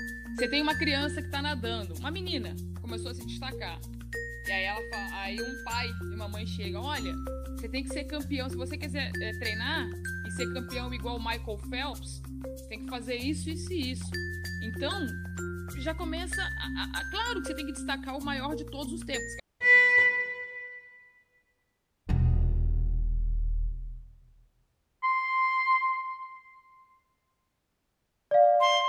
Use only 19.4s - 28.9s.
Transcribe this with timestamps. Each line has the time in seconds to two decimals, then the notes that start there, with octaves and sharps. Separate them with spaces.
19.63 B4
22.09 D#1 B2
25.03 C6
28.31 D5 F5
28.61 C6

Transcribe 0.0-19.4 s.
você tem uma criança que está nadando, uma menina, começou a se destacar. E aí, ela aí um pai e uma mãe chegam, olha, você tem que ser campeão. Se você quiser é, treinar e ser campeão igual Michael Phelps, tem que fazer isso, isso e isso. Então, já começa. A, a, claro que você tem que destacar o maior de todos os tempos, que